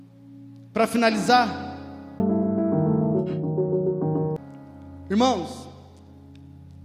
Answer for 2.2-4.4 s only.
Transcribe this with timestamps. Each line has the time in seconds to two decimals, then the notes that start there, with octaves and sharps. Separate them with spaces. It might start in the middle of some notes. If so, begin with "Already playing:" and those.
Already playing: G2 A3
2.29 E4
2.43 E4
2.58 E4
2.72 D#3
2.86 A3
3.01 E4
3.14 F#3
3.29 D#3
3.43 D#3
3.58 F#3
3.72 F#3
3.86 F#3
4.01 D#3
4.15 D#3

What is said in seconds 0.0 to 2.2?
Para finalizar,